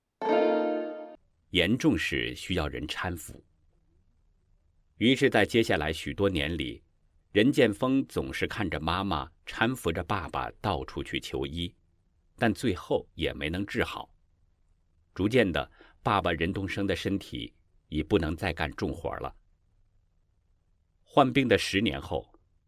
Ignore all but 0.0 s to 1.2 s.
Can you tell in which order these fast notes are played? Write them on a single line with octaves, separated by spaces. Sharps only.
A4 A#3 D#4 F4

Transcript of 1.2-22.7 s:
严重时需要人搀扶。于是，在接下来许多年里，任建峰总是看着妈妈搀扶着爸爸到处去求医，但最后也没能治好。逐渐的，爸爸任东升的身体已不能再干重活了。患病的十年后，